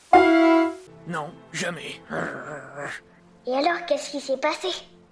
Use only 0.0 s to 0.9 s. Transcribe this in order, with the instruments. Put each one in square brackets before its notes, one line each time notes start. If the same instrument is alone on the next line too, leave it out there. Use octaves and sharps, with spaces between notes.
[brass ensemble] E4 [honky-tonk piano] F#4 F5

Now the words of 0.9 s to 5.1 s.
Non, jamais. Et alors, qu'est-ce qui s'est passé?